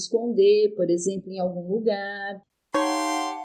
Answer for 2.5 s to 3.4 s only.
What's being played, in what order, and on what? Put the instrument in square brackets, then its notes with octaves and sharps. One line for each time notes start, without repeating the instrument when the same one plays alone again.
[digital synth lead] D#4 [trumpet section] G4 C6 [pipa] C#5 [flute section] F5 F#5 A5